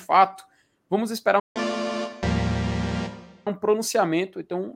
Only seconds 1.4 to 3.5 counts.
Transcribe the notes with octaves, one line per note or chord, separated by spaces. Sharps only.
A3 B3 F4 D5
D#2 A2 F3 G3 A#3 B6